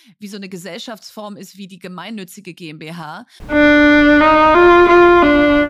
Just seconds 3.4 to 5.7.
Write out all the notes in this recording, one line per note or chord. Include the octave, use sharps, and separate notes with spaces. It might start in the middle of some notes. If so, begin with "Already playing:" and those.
D4
D#4
F4
F4
D4